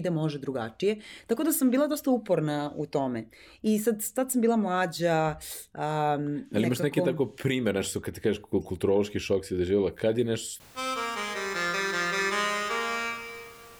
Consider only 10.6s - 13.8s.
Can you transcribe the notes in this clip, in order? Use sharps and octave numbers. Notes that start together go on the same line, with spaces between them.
C4
A#3
G#3
G3
F3
G3
F3
G3
G#3
A#3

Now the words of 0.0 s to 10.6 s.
i da može drugačije. Tako da sam bila dosta uporna u tome. I sad, sad sam bila mlađa. Um, ali nekako... imaš neki tako primer, nešto kad ti kažeš kulturološki šok si doživjela, kad je nešto